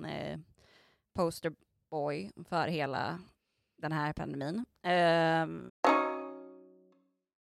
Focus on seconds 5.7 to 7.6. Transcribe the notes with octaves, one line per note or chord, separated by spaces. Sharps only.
F#3 C#4 D#4